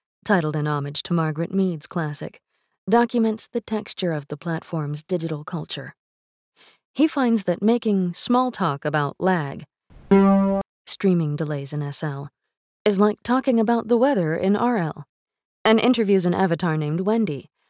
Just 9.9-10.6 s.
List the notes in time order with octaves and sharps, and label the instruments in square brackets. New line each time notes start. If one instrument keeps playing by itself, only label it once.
[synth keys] G3